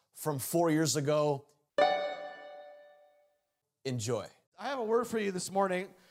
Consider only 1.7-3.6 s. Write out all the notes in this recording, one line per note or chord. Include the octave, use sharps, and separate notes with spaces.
D5 F#5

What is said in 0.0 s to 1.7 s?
from four years ago.